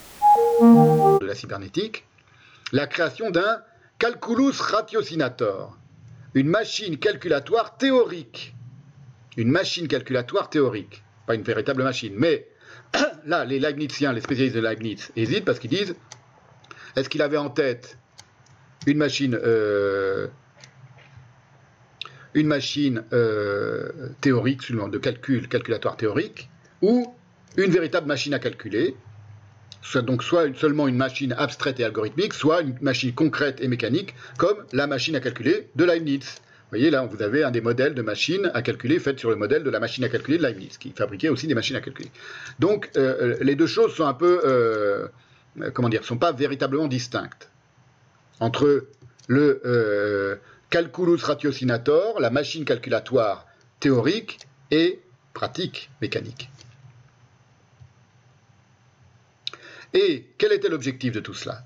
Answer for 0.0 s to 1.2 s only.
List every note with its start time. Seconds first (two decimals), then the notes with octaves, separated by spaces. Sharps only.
0.22 G#5
0.37 A#4
0.61 A#3
0.75 D#3 G5
1.02 G4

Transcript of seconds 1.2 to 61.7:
de la cybernétique, la création d'un calculus ratiocinator, une machine calculatoire théorique. Une machine calculatoire théorique, pas une véritable machine. Mais là, les Leibniziens, les spécialistes de Leibniz, hésitent parce qu'ils disent est-ce qu'il avait en tête une machine, euh, une machine euh, théorique, de calcul, calculatoire théorique, ou une véritable machine à calculer, soit donc soit seulement une machine abstraite et algorithmique, soit une machine concrète et mécanique, comme la machine à calculer de Leibniz. Vous voyez, là, vous avez un des modèles de machines à calculer faites sur le modèle de la machine à calculer de Leibniz, qui fabriquait aussi des machines à calculer. Donc, euh, les deux choses sont un peu, euh, comment dire, sont pas véritablement distinctes entre le euh, calculus ratiocinator, la machine calculatoire théorique, et pratique mécanique. Et quel était l'objectif de tout cela?